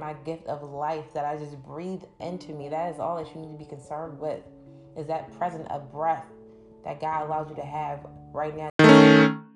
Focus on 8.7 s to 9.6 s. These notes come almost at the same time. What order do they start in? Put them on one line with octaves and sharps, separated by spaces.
D#3 A3 C#4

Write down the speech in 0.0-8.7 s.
my gift of life that I just breathed into me? That is all that you need to be concerned with. Is that present of breath that God allows you to have right now